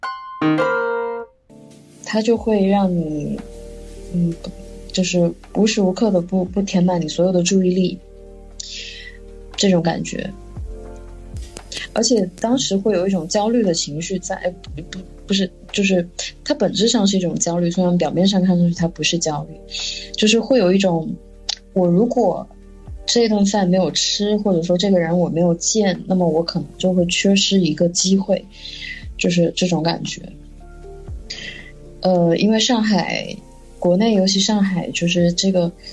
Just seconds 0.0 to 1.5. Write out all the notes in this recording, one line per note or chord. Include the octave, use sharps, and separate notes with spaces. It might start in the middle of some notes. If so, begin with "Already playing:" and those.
C6 F#6
D#3
A#3 A#4 C5 B5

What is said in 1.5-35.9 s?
它就会让你嗯。就是无时无刻的不不填满你所有的注意力，这种感觉，而且当时会有一种焦虑的情绪在，不不不是，就是它本质上是一种焦虑，虽然表面上看上去它不是焦虑，就是会有一种，我如果这顿饭没有吃，或者说这个人我没有见，那么我可能就会缺失一个机会，就是这种感觉。呃，因为上海。国内尤其上海，就是这个